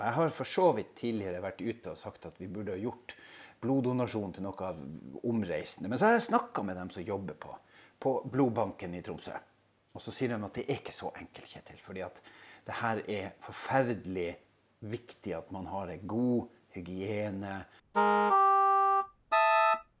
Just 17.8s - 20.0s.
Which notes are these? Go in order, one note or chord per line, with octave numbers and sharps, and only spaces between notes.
G#3 A#4
G4
E5 A5 D#6 E6